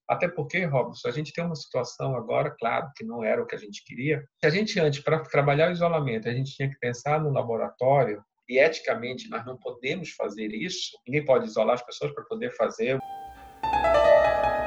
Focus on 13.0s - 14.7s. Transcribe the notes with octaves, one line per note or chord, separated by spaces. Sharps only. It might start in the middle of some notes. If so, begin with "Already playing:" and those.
Already playing: G5
A5
G#5
E5
D5
D#5
G#5
G#5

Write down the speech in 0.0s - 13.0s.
Até porque, Robson, a gente tem uma situação agora, claro, que não era o que a gente queria. Se a gente antes, para trabalhar o isolamento, a gente tinha que pensar no laboratório, e eticamente nós não podemos fazer isso, ninguém pode isolar as pessoas para poder fazer